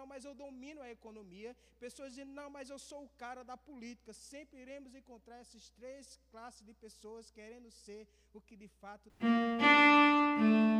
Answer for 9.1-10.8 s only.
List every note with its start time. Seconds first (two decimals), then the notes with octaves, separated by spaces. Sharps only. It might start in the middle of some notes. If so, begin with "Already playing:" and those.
9.21 A#3
9.60 D4
10.37 A3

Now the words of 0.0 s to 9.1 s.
mas eu domino a economia, pessoas dizendo, não, mas eu sou o cara da política. Sempre iremos encontrar essas três classes de pessoas querendo querendo ser o que de fato